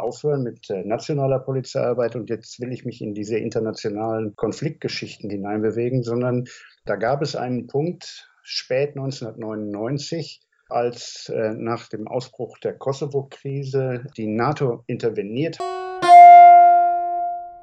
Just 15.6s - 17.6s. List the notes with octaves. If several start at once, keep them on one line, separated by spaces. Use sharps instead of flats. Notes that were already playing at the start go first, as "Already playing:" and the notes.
Already playing: F#4
F4